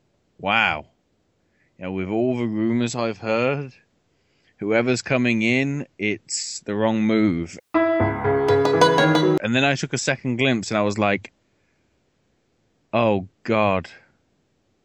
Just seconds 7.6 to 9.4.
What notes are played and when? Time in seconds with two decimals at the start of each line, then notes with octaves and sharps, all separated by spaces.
7.74 E4
8.00 C#2
8.24 C#3
8.48 C#3 B4
8.65 B4
8.73 E3
8.81 B4
8.98 D#3 C#5
9.15 B4
9.23 F#3